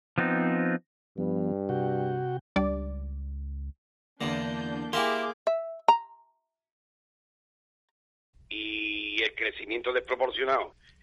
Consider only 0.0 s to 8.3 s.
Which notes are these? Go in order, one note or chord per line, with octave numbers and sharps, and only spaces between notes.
F3 B3 C4 D#4
G2 F3 B3
C3 F#4 G5
C#2 G3 D4 D5
E2 D3 A#3 D4 G6
A#3 E4 G4 G#4 E5 C6 D6
E5
A#5